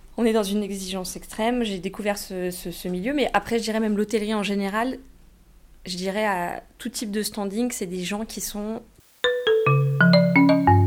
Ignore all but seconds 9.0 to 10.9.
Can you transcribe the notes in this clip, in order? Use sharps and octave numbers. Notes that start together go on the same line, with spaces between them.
B4
A4
C#3
F3
D5
C#4
D#5
G2